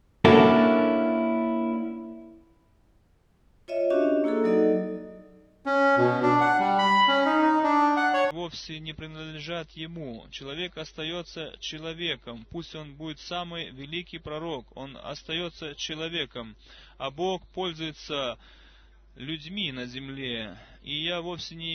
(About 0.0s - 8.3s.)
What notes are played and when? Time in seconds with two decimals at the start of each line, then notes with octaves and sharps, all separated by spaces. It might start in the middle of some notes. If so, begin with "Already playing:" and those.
0.25 A#3 C#4 D4 E4 F#4 A4
3.68 F4 C#5 D#5 E5
3.90 C#4 D4 F#4 G4 D#5
4.24 A#3 E4 F#4 G#4 A4
4.44 F#3 D#4 A4 D5 D#5
5.66 C#4
5.98 B2
6.23 D4
6.41 F#5
6.59 G3
6.79 B5
7.08 C#4
7.26 D#4
7.43 D#4
7.64 D4
7.97 F#5
8.14 C#5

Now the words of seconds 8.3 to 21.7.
вовсе не принадлежат ему. Человек остается человеком, пусть он будет самый великий пророк, он остается человеком, а Бог пользуется людьми на земле, и я вовсе не